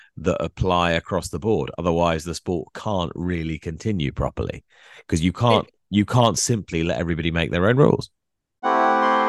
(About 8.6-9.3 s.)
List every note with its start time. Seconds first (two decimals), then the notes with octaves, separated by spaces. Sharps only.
8.63 A3 C4 E4 G4 F#5
9.02 C6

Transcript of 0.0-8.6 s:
that apply across the board. Otherwise the sport can't really continue properly because you can't you can't simply let everybody make their own rules.